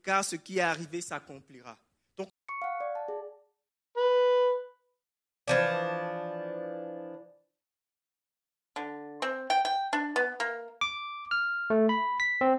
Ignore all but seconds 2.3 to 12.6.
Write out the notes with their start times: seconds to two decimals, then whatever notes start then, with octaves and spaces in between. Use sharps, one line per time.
2.49 C#6 C#7
2.62 F5 F#5
2.80 D5
2.95 A5
3.08 G#4
3.97 B4
5.48 E3 F3 D4
8.76 D3
9.22 C4
9.50 G5
9.65 G5
9.93 D4
10.16 B3
10.40 A#3
10.81 D6
11.31 F6
11.70 A3
11.89 B5
12.20 B6
12.41 C4